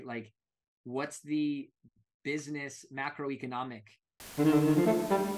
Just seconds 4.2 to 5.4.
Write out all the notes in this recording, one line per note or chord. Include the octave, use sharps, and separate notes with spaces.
D3
D#3
D3
D#3
F3
A3
G3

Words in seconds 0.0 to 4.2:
Like, what's the business macroeconomic